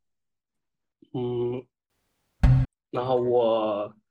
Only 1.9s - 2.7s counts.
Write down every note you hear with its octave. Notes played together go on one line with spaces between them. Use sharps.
C3